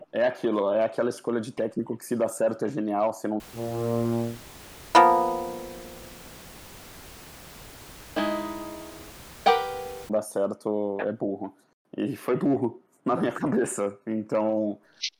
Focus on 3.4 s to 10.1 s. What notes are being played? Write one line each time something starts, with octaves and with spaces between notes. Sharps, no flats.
A#2
F3 A#3 B3
G#3 D#4 E4
G4 A#4 B4 F#5 G5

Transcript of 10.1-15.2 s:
dá certo é burro. E foi burro na minha cabeça. Então,